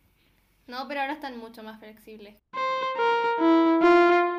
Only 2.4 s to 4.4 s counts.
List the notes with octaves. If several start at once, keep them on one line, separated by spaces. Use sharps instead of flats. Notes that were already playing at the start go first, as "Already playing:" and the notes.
C5
A#4
E4
F4